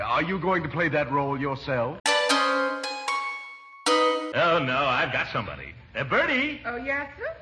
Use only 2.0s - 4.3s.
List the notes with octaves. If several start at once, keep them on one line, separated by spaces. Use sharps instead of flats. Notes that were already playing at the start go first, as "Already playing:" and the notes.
B4 D5 A5
C#4 C5 D#5
G#5
C#6
D#4 B4 D#5